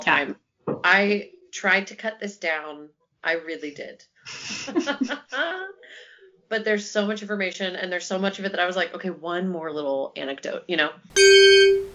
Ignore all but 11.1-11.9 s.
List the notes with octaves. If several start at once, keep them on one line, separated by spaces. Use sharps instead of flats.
G4 G6 C#7 D#7